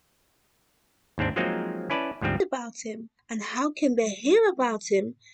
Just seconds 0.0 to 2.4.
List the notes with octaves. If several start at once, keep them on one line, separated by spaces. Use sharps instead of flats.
D#2 G#2 C4 D4
F3 F#3 G#3 A#3 C4 D#4
C#4 E4 B4 D5 A5
D2 G#2 F3 G3 C4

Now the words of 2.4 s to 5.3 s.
about him? And how can they hear about him